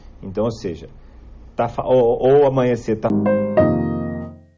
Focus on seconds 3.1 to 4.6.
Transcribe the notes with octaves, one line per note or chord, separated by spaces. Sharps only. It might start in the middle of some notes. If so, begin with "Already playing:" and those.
Already playing: G#1 G#2 G3
C5
F2 C3 D#3 A#3 D#5